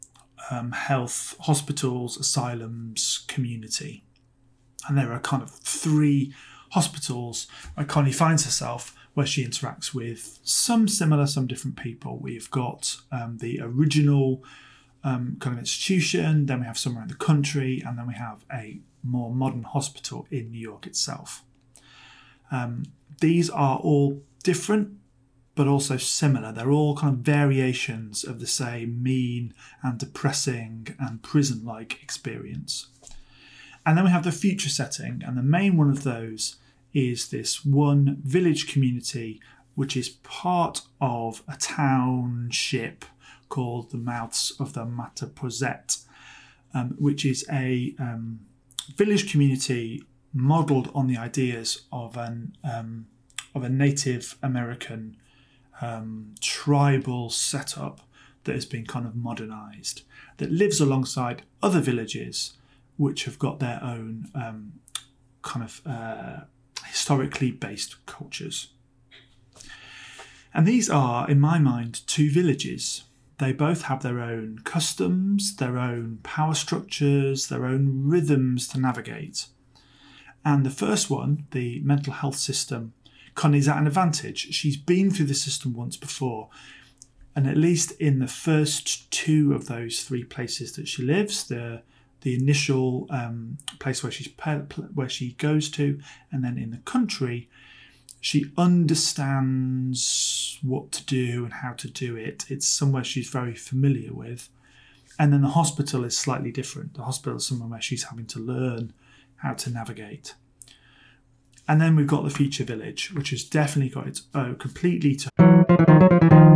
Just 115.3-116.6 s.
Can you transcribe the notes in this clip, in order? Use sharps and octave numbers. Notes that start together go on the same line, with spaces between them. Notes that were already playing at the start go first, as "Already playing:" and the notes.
E3 F#3
F3
E3
D#3 F3
F#3
F3
E3
D#3 F3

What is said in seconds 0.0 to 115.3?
um, health hospitals, asylums community. And there are kind of three hospitals where Connie finds herself where she interacts with some similar, some different people. We've got um, the original um, kind of institution, then we have somewhere in the country, and then we have a more modern hospital in New York itself. Um, these are all different, but also similar. They're all kind of variations of the same mean and depressing and prison like experience. And then we have the future setting, and the main one of those is this one village community which is part of a township called the Mouths of the Mattapoisett, um, which is a um, village community modelled on the ideas of an um, of a Native American um, tribal setup that has been kind of modernised, that lives alongside other villages which have got their own um, kind of uh, historically based cultures. And these are, in my mind, two villages they both have their own customs, their own power structures, their own rhythms to navigate. And the first one, the mental health system, Connie's at an advantage. She's been through the system once before. And at least in the first two of those three places that she lives, the the initial um, place where she's where she goes to, and then in the country, she understands what to do and how to do it. It's somewhere she's very familiar with. And then the hospital is slightly different. The hospital is somewhere where she's having to learn how to navigate. And then we've got the future village, which has definitely got its own completely to